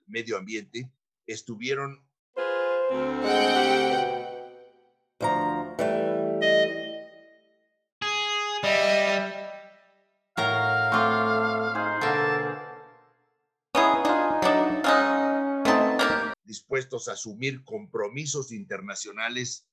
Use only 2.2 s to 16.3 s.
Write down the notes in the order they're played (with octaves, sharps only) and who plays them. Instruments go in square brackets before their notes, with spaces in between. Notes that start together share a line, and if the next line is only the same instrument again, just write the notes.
[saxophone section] F4 G#4 B4 [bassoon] C5
[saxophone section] D2 C4
[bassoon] G#3 [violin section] F#5 G5
[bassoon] G4
B2
[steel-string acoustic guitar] D2 F3 A#5
E3 G3 A3
[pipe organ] D#5
[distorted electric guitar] G#4
[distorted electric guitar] G3 [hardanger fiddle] D#5 E5
[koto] A2 A#4 A#5 [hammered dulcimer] F#3 [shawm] F5
[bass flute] A3 [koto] C4 F4 [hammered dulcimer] C#6 D6
[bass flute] D#4 [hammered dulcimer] G#4 C5
[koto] B2 D3 A#3 [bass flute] A4 [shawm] A5
[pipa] B3 D#4 G#4 [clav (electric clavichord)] C#4 E4
[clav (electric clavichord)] D4 F4 [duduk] D#4 [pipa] G#4
[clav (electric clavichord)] F#3 D#5 [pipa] D4 E4 A4
[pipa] F#3 G#3 D#4 [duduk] C#4 [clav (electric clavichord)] F5
[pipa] B2 A5 [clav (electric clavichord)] A3 C4 D#4
[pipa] A#3 E4 G4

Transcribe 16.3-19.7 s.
dispuestos a asumir compromisos internacionales